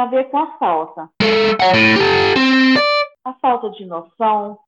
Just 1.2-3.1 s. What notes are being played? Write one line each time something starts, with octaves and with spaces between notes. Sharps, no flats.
G#3 A4
C#5 F#5
A2
G4 A4
C4
D5